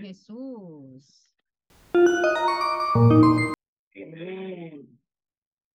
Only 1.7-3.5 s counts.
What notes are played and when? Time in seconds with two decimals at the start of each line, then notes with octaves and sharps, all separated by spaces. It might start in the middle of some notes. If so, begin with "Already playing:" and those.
1.95 F4
2.06 F#6
2.24 D#5
2.36 A#5
2.48 C#6
2.61 D6
2.80 D6
2.95 A#2
3.11 D#4
3.23 C6
3.38 C7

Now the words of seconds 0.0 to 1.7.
Jesus.